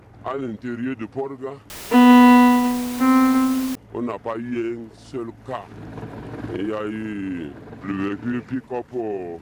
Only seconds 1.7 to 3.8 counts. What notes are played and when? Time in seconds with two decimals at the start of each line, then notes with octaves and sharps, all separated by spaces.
1.91 B3
2.98 C4